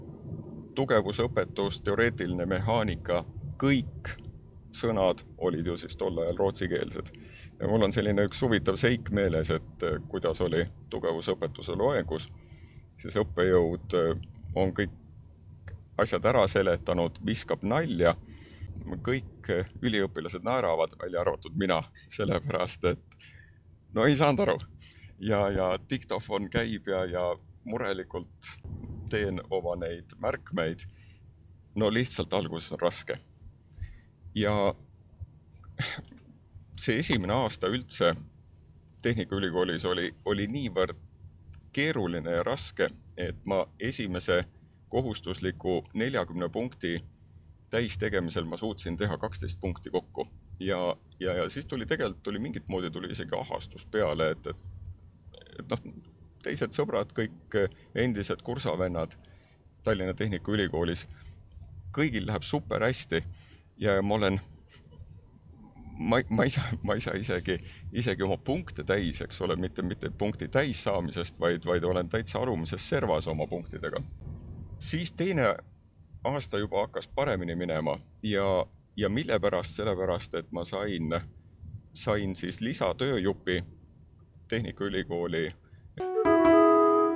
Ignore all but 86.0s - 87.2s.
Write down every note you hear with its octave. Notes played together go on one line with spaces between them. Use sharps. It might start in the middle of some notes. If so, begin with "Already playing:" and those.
Already playing: F#4
A4
E4 G#4
F#4
E4
G#4